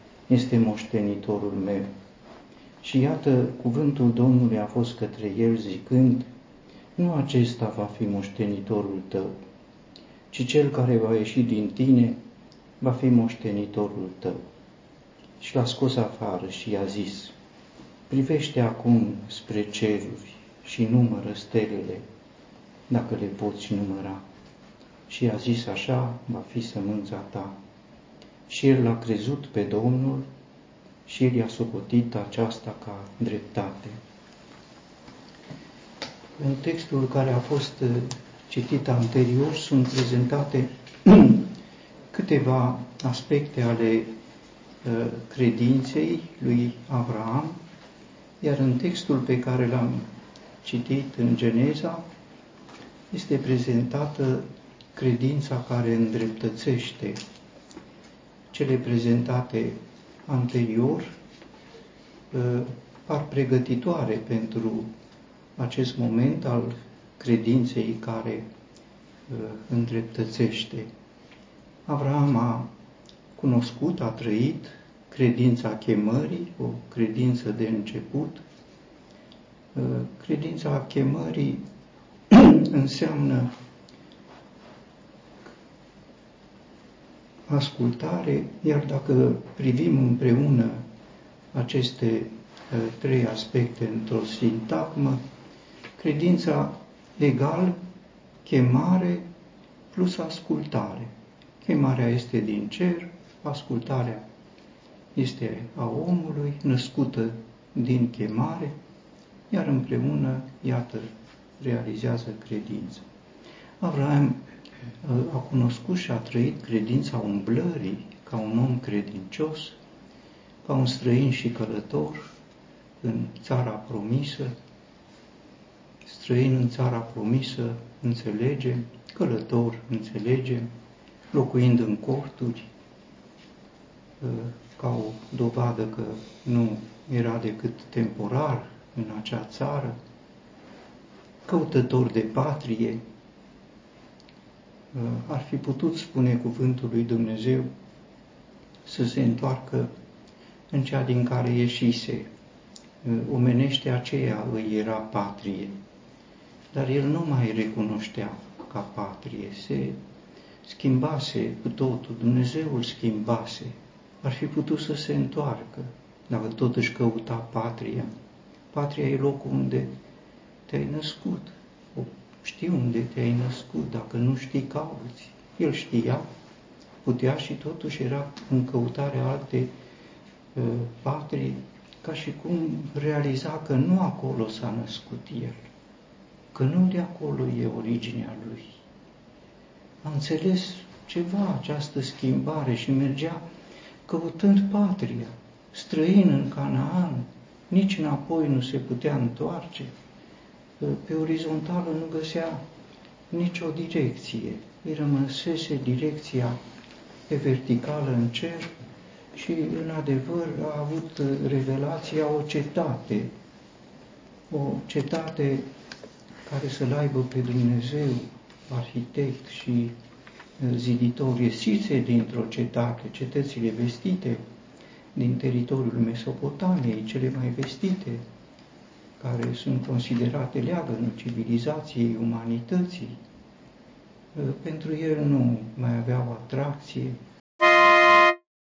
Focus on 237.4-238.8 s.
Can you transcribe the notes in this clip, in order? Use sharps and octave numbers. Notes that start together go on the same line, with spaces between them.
F4 D#5 C6